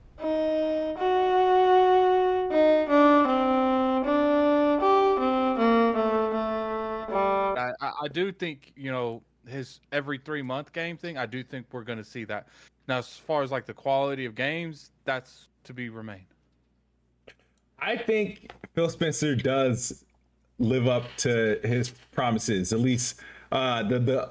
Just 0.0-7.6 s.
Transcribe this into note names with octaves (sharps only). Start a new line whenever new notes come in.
D#4
F#4
D#4
D4
C4
D4
G4
C4
A#3
A3
A3
G3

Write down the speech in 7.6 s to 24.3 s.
I, I, I do think you know his every three month game thing, I do think we're going to see that. Now, as far as like the quality of games, that's to be remained. I think Phil Spencer does live up to his promises, at least uh, the the